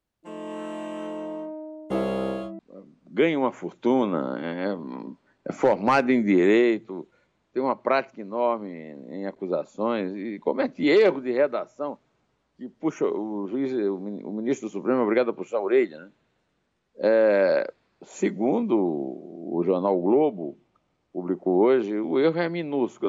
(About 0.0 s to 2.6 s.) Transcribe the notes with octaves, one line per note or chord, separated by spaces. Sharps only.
F3 A3 D#4
C2 G3 E4 F4 G#4 C#5 E5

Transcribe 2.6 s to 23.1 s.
ganha uma fortuna, é, é formado em direito, tem uma prática enorme em, em acusações e comete erro de redação que puxa o juiz, o, ministro do Supremo é obrigado a puxar a orelha. Né? É, segundo o jornal Globo, publicou hoje, o erro é minúsculo.